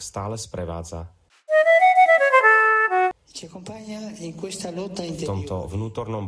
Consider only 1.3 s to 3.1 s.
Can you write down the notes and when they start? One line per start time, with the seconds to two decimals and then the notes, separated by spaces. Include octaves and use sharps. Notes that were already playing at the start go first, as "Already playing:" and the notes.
1.50 D#5
1.64 E5
1.80 F#5
1.96 F#5
2.07 E5
2.19 C#5
2.32 C5
2.42 A4
2.89 F#4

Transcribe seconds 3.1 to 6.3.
v tomto vnútornom